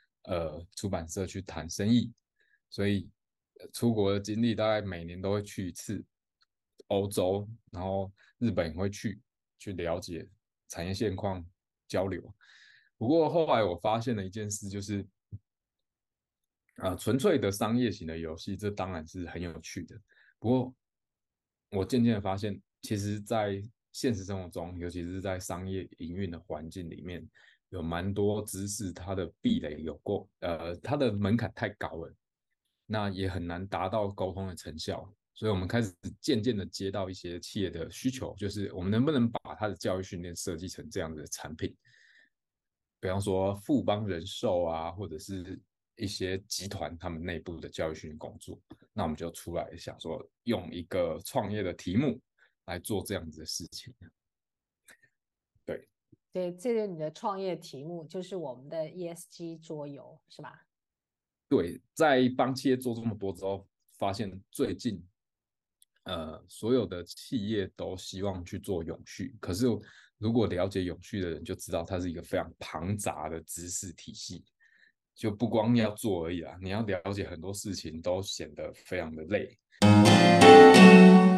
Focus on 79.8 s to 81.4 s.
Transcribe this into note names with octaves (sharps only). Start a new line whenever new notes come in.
G#2
F3 C4 D4 F4
C4 D4 F#4 A4 D#5 A5
F#3 A3 F#4